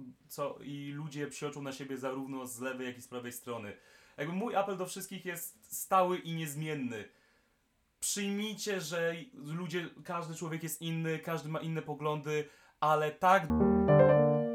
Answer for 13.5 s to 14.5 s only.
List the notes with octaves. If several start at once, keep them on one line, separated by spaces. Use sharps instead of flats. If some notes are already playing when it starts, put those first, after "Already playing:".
Already playing: D#2
G3
D3 D5
C5
D5
A#3